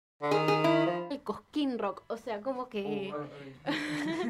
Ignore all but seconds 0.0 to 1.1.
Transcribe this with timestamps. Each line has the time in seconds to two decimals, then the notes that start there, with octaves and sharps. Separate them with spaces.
0.22 D3
0.31 D#3 G#4
0.48 G#4
0.64 E4
0.86 F3